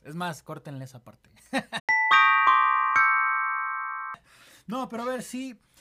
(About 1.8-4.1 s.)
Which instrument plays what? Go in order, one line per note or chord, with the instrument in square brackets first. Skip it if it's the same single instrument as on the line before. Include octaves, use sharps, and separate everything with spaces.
[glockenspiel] A5 B6
C#6 D#6 G6 A#6 D7 F7
C6 D6
E6 G6 C#7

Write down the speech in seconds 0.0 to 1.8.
Es más, córtenle esa parte.